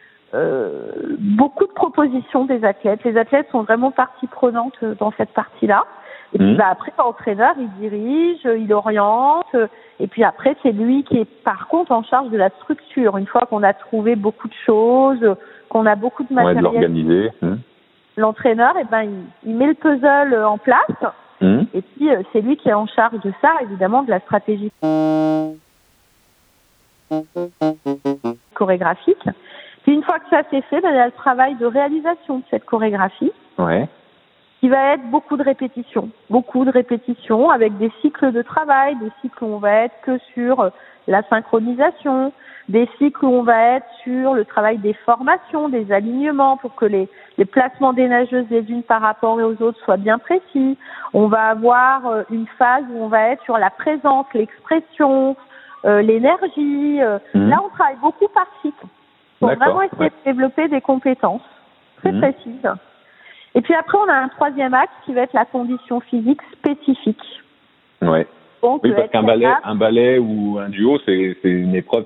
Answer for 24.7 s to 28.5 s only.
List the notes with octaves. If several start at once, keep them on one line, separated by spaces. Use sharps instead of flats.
D#3
D#3
F3
D#3
C#3
C#3
A#2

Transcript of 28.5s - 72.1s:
chorégraphique. Puis une fois que ça c'est fait, ben, il y a le travail de réalisation de cette chorégraphie Ouais. Qui va être beaucoup de répétitions, beaucoup de répétitions avec des cycles de travail, des cycles où on va être que sur euh, la synchronisation, des cycles où on va être sur le travail des formations, des alignements pour que les, les placements des nageuses les unes par rapport aux autres soient bien précis. On va avoir euh, une phase où on va être sur la présence, l'expression, euh, l'énergie. Mhm. Là, on travaille beaucoup par cycle pour vraiment essayer ouais. de développer des compétences très Mhm. précises. Et puis après, on a un troisième axe qui va être la condition physique spécifique. Ouais. Donc, Oui, euh, parce qu'un ballet, un ballet ou un duo, c'est c'est une épreuve